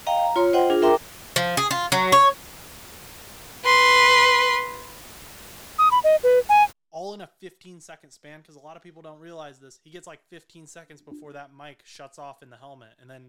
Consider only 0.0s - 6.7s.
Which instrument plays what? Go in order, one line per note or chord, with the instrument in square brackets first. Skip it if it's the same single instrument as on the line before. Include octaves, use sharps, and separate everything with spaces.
[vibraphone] D#5 F5 G5 A#5
A#5
F4 C#5 C6
F4 C5 D#5 F#5 G5
D4 F4 G#4
A#4 E5 G5 A#5 C6 D6
[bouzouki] F3
G#4
F4
F#3
C#5
[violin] B4 C6
[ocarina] D#6
B5
D#5
B4
G#5